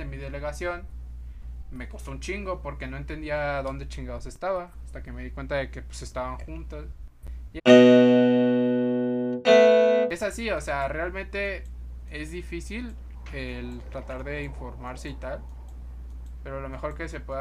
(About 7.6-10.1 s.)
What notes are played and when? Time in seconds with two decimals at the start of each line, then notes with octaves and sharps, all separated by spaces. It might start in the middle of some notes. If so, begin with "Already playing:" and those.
7.66 B2 F#4 D#5
9.45 A3 B3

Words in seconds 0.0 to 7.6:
de mi delegación, me costó un chingo porque no entendía dónde chingados estaba. Hasta que me di cuenta de que pues estaban juntos. Y